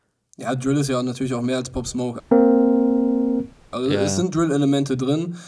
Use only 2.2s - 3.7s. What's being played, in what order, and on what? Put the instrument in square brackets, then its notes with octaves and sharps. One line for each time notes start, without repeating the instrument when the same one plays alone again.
[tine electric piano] A#3 C4 A#4